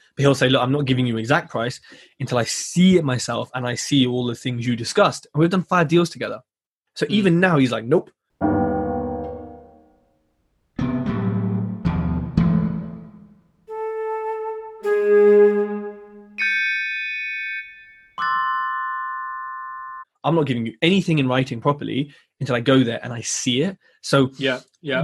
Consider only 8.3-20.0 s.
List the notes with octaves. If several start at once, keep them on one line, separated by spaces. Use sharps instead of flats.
G1 D#2 D#3 B3
C3 B3
A2 F#3 G3
D#2 B2 F3
E3 G#3 A3
A4
G#3 G#4
G6 A6 C#7 D#7
C6 D6 E6 F#6 A6